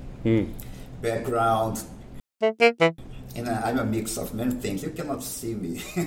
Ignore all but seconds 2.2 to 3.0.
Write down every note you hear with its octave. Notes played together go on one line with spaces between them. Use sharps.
A3
A#3
E3